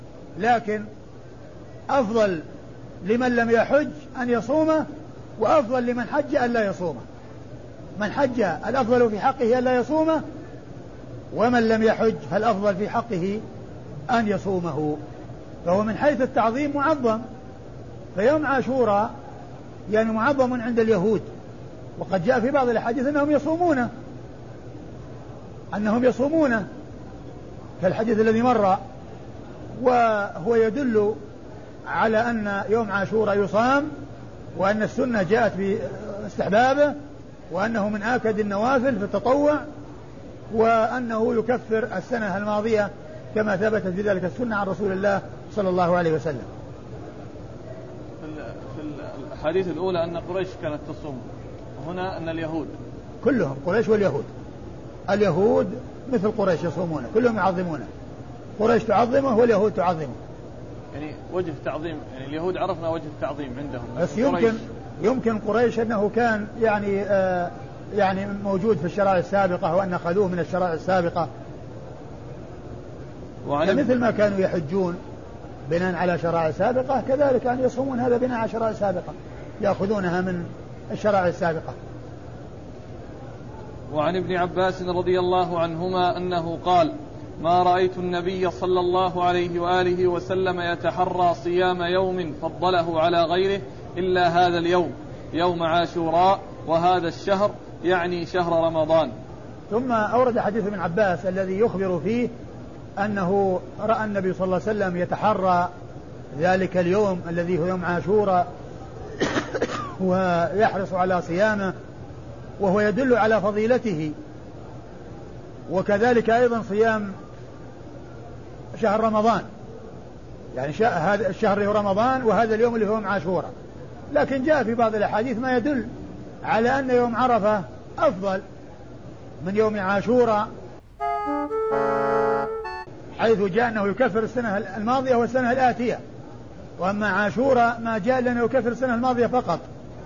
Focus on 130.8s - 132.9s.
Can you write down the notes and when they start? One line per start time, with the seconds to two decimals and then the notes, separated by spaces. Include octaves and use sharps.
131.00 G#4 F5
131.26 D4
131.49 A4
131.71 C#3 A3 C#4
132.64 F#4 A5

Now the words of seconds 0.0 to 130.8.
لكن أفضل لمن لم يحج أن يصومه وأفضل لمن حج أن لا يصومه من حج الأفضل في حقه أن لا يصومه ومن لم يحج فالأفضل في حقه أن يصومه. فهو من حيث التعظيم معظم. فيوم عاشوراء يعني معظم عند اليهود. وقد جاء في بعض الأحاديث أنهم يصومونه أنهم يصومونه كالحديث الذي مر وهو يدل على أن يوم عاشوراء يصام وأن السنة جاءت باستحبابه وأنه من آكد النوافل في التطوع وأنه يكفر السنة الماضية كما ثبتت في ذلك السنة عن رسول الله صلى الله عليه وسلم. في الأحاديث الأولى أن قريش كانت تصوم هنا أن اليهود. كلهم قريش واليهود. اليهود مثل قريش يصومونه كلهم يعظمونه قريش تعظمه واليهود تعظمه. يعني وجه تعظيم يعني اليهود عرفنا وجه التعظيم عندهم. بس يمكن يمكن قريش إنه كان يعني آه يعني موجود في الشرائع السابقة وأن أخذوه من الشرائع السابقة. مثل ما كانوا يحجون بناء على شرائع سابقة كذلك أن يصومون هذا بناء على شرائع سابقة يأخذونها من الشرائع السابقة. وعن ابن عباس رضي الله عنهما أنه قال ما رأيت النبي صلى الله عليه وآله وسلم يتحرى صيام يوم فضله على غيره إلا هذا اليوم يوم عاشوراء وهذا الشهر يعني شهر رمضان. ثم أورد حديث ابن عباس الذي يخبر فيه أنه رأى النبي صلى الله عليه وسلم يتحرى ذلك اليوم الذي هو يوم عاشوراء ويحرص على صيامه وهو يدل على فضيلته. وكذلك أيضا صيام شهر رمضان. يعني هذا الشهر اللي هو رمضان وهذا اليوم اللي هو يوم عاشوراء لكن جاء في بعض الأحاديث ما يدل على أن يوم عرفة أفضل من يوم عاشوراء